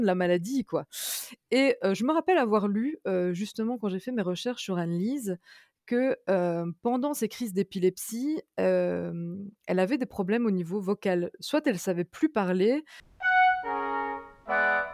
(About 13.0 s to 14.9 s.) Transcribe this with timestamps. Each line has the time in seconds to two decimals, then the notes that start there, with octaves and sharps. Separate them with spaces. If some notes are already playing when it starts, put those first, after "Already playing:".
13.22 F#5
13.65 C#4 G#4 A#4 A#5
14.48 G#3 B3 D5 E5 F#5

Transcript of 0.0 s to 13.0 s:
de la maladie, quoi. Et je me rappelle avoir lu, justement, quand j'ai fait mes recherches sur Anne-Lise, que euh, pendant ces crises d'épilepsie, euh, elle avait des problèmes au niveau vocal. Soit elle savait plus parler,